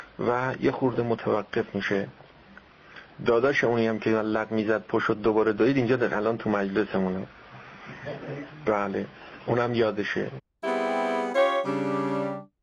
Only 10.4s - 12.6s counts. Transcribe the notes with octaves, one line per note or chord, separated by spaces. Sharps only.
G3 B3 C4 E4 G4 G#4
C#4 F4 G4 C#5
C#3 G3 D4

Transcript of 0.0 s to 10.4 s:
و یه خورده متوقف میشه. داداش اونی هم که لق می‌زد پشت دوباره دوید اینجا در الان تو مجلسمونه. بله. اونم یادشه.